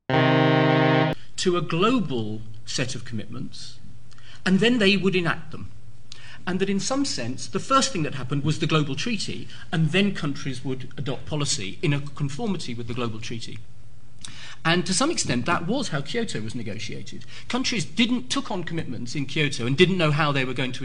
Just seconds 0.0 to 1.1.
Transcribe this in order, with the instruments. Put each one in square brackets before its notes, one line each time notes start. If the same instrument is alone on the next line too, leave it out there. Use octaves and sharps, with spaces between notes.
[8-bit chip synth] C3 D#3